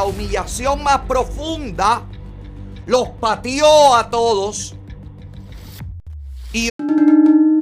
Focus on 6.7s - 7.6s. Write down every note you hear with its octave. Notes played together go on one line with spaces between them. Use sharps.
D4
D#4
D4
D#4
D#4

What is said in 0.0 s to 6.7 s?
humillación más profunda, los pateó a todos. Y